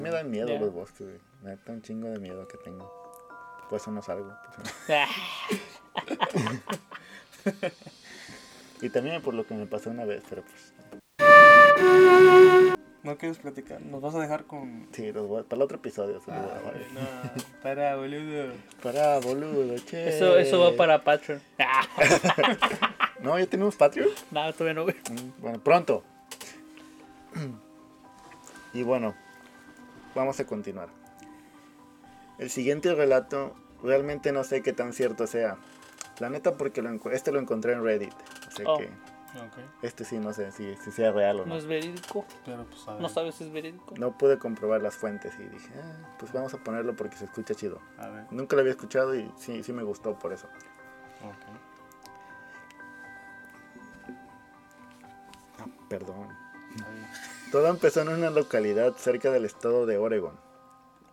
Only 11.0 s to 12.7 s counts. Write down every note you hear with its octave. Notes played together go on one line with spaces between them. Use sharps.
D5
F#4